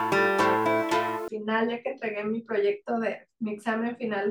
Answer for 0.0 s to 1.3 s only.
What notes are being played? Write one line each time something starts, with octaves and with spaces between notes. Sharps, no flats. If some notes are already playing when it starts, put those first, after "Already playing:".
Already playing: A2 F4 A4
G3
A2 A4 C5
E4
A2 F4 A4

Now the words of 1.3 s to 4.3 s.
final, ya que entregué mi proyecto de mi examen final